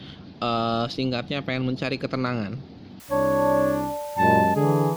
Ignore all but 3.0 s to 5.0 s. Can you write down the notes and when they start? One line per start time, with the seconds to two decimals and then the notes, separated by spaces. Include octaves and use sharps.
3.11 C2 D4 C#5 D5 A5
4.18 F#2 A#2 G#3 G4 D#5 A5
4.56 D3 E3 G#4 A5